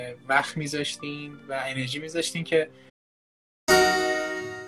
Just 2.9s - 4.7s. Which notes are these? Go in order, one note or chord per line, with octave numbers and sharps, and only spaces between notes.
D#4 F#4 A#4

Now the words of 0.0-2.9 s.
وقت میذاشتین و انرژی میذاشتین که